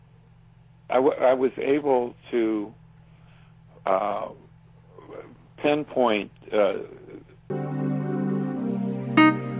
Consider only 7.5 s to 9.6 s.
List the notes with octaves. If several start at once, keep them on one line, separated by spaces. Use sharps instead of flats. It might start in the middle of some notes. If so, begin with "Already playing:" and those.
Already playing: D3 G3 C4 F#4
C3 G3 A#3
D#4